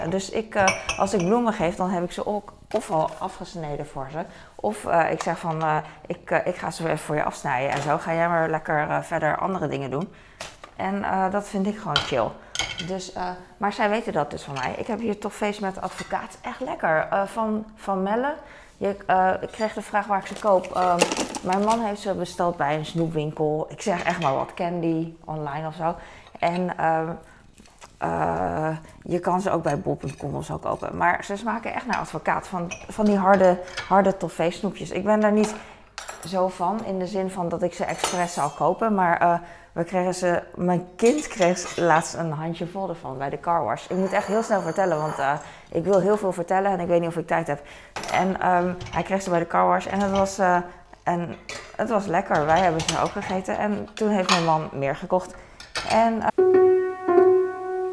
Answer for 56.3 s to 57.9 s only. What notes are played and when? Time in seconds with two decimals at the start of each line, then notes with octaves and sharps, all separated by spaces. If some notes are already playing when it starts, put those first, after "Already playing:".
56.38 F#4
56.54 F#4
57.08 F4
57.17 F#4